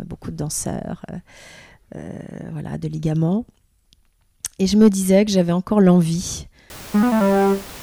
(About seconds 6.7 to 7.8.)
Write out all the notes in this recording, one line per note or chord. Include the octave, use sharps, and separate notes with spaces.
G#3
B3
A3
G3